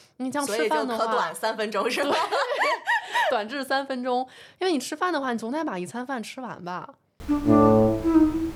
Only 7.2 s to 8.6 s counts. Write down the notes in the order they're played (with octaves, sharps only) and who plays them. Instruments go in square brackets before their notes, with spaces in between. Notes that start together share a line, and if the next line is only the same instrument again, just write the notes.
[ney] D4
[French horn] A2 [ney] D4
[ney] E4
D#4
E4